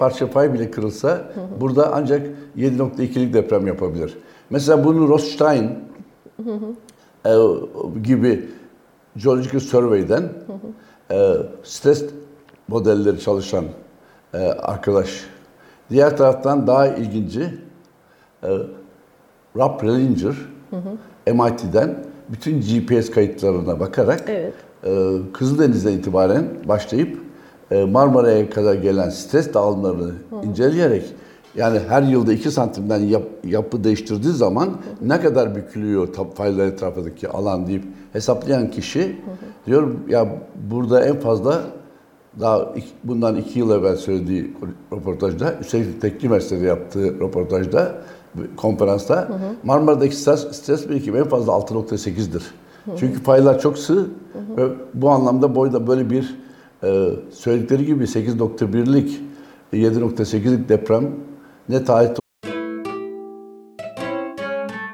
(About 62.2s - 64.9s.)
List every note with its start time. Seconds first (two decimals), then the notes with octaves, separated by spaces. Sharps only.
62.43 A3 E4 B4
62.85 G4
63.79 E5
63.97 C4 C#4 E4
64.38 G#3 C#4
64.69 A3